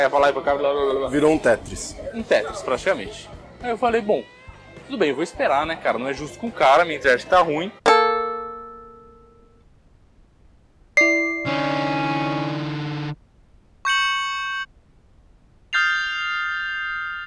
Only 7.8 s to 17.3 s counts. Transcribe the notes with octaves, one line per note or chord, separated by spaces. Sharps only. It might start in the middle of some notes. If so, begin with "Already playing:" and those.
A#3 A4
E4 D5 C7
D3 C#4 D#4
C#6 G6 C#7 F#7
D#6 F6 G6 A6 C7 F7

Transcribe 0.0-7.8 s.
ia para lá, ia para cá, blá, blá, blá. Virou um Tetris. um Tetris praticamente. Aí eu falei, bom, tudo bem, vou esperar, né, cara? Não é justo com o cara, minha internet tá ruim.